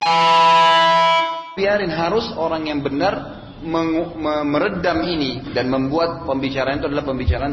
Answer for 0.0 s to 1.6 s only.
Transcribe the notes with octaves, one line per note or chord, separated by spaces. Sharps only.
E4 G#5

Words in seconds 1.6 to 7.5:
dibiarin, harus orang yang benar meredam ini dan membuat pembicaraan itu adalah pembicaraan